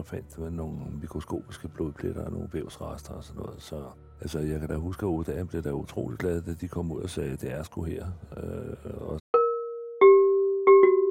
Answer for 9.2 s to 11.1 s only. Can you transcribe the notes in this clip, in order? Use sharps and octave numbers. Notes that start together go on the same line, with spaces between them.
A#4
G4
G4
F#4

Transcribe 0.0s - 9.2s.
fandt man nogle mikroskopiske blodpletter og nogle vævsrester og sådan noget. Så altså, jeg kan da huske, at Oda blev da utrolig glad, da de kom ud og sagde, at det er sgu her. Øh, og